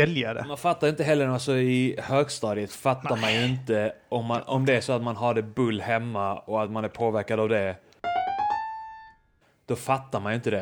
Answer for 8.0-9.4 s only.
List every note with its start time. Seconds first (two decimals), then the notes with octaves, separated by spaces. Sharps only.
8.04 F5
8.16 F#5
8.27 G5
8.38 G#5
8.50 A5